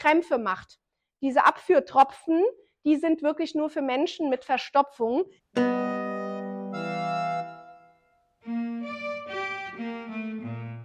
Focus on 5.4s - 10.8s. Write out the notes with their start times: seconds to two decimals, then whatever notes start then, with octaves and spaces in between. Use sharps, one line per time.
5.57 G3 B3 D#5
6.73 E3 F5 E6
8.45 A#3
8.84 D5
9.29 G4
9.77 A#3
10.10 A3
10.43 A#2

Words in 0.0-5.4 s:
Krämpfe macht. Diese Abführtropfen, die sind wirklich nur für Menschen mit Verstopfung.